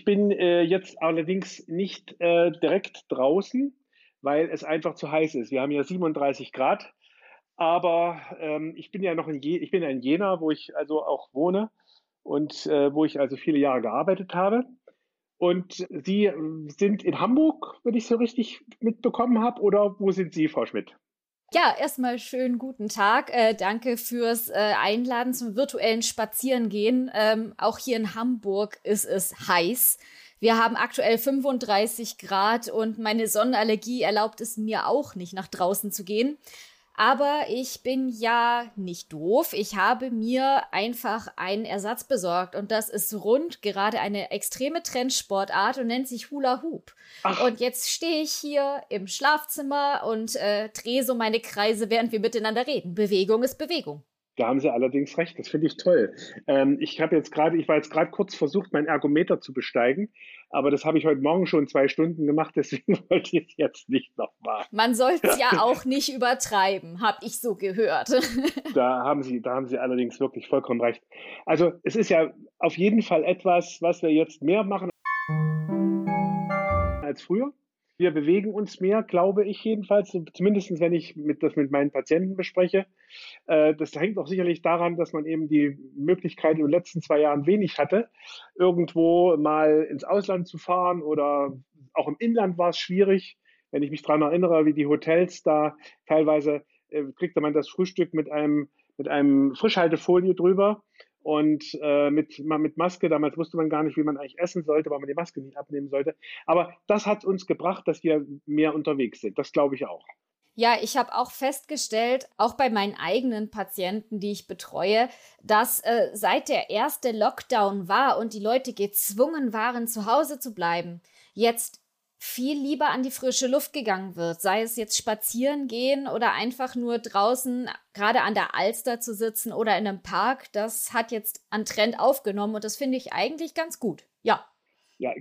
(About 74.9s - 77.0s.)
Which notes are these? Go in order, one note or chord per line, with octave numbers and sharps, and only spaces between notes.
C6 C#6 A6 C#7
D#3
G3 E4
E3 G3 G#5 C#7
D5 G5 D6 F6 C7
C2 F2 D5 D6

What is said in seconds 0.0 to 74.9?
bin äh, jetzt allerdings nicht äh, direkt draußen, weil es einfach zu heiß ist. Wir haben ja 37 Grad, aber ähm, ich bin ja noch in, Je ich bin in Jena, wo ich also auch wohne und äh, wo ich also viele Jahre gearbeitet habe. Und Sie sind in Hamburg, wenn ich so richtig mitbekommen habe, oder wo sind Sie, Frau Schmidt? Ja, erstmal schönen guten Tag. Äh, danke fürs äh, Einladen zum virtuellen Spazierengehen. Ähm, auch hier in Hamburg ist es heiß. Wir haben aktuell 35 Grad und meine Sonnenallergie erlaubt es mir auch nicht, nach draußen zu gehen. Aber ich bin ja nicht doof. Ich habe mir einfach einen Ersatz besorgt und das ist rund gerade eine extreme Trendsportart und nennt sich Hula Hoop. Ach. Und jetzt stehe ich hier im Schlafzimmer und äh, drehe so meine Kreise, während wir miteinander reden. Bewegung ist Bewegung. Da haben Sie allerdings recht, das finde ich toll. Ähm, ich habe jetzt gerade, ich war jetzt gerade kurz versucht, mein Ergometer zu besteigen, aber das habe ich heute Morgen schon zwei Stunden gemacht, deswegen wollte ich es jetzt nicht nochmal. Man sollte es ja auch nicht übertreiben, habe ich so gehört. da haben Sie, da haben Sie allerdings wirklich vollkommen recht. Also es ist ja auf jeden Fall etwas, was wir jetzt mehr machen